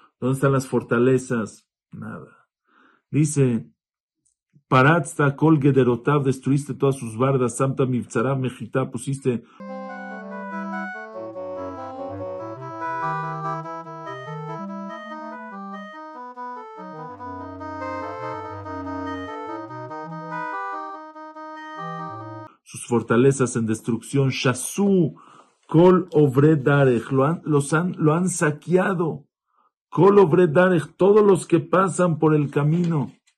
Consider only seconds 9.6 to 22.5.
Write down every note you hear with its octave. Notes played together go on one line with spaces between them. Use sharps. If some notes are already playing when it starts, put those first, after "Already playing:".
Already playing: G3 C5
C4
G3 F#5
A3
G3
B4
G3 E4
F#5
A3
A2 F#3
G2 F#3
F#2 E4
G2 C4
F#2
F#3
G2
F#3
G2
A2 E4
C3
E4
A2
B4
C3
D#3 G4
E4
E4
E3 E4
D#3 E4
C3 D#5
D#3 A4
E4
G3
E4
A3 D#5
A3
D#4
A3
B4
A3
G3 G4
D#5
D#4
B3
B3
A4
F#3 D#4
D#3 B3
G2
F#2 B3
D#4
D#4
C5
G2 A4
B2
D#4
G2
D#4
G2
F#2 D#4
D#4
D#5
G2 A4
A2 D#4
B2 D#4
D#3 D#4
E3
D#4
E3
B4
G4
D#4
D#4
D#4
D#4
D#5
E3 G4
D#4
A2
D#4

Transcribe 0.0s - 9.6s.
¿Dónde están las fortalezas? Nada. Dice, Paratsta kol gederotav, destruiste todas sus bardas, Samta mivtzarav mejita, pusiste